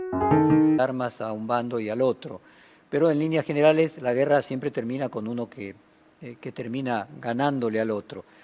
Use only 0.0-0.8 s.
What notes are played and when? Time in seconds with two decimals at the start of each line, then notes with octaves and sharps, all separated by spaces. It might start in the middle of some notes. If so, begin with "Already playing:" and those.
Already playing: F#4
0.12 F#2
0.21 G#4
0.31 D#3 A4
0.50 D#3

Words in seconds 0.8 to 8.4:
armas a un bando y al otro. Pero en líneas generales la guerra siempre termina con uno que, eh, que termina ganándole al otro.